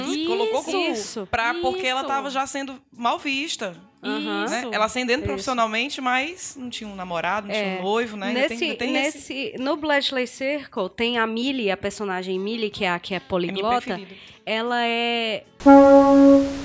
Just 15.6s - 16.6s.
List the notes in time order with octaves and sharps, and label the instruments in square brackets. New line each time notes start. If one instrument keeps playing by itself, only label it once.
[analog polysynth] C#4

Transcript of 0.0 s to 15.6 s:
Ele colocou como. Isso. Pra, porque ela Isso. tava já sendo mal vista. Isso. né? Ela ascendendo Isso. profissionalmente, mas não tinha um namorado, não tinha É. um noivo, né? Ainda Nesse, tem, ainda tem esse- nesse, no Bletchley Circle tem a Millie, a personagem Millie, que é a que é é poliglota. preferida. ela é,